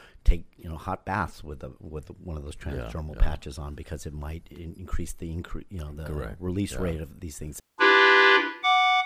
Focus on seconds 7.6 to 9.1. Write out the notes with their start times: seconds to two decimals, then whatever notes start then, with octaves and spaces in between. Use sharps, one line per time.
7.79 D4 E4 F4 G4 B4
8.63 F#5 D6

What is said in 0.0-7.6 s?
take you know hot baths with a, with one of those transdermal yeah. patches on because it might in- increase the incre- you know the Correct, release yeah. rate of these things.